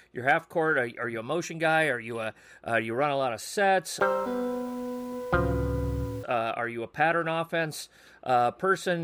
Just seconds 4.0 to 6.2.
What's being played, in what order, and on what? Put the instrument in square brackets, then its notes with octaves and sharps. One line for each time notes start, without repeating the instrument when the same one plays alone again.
[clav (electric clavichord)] G3 [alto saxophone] C5 [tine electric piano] A#5 E6
[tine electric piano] B3 [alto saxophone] B4
[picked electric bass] C#2 C3 E3 [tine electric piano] A2 C#4 F#4 [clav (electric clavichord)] F3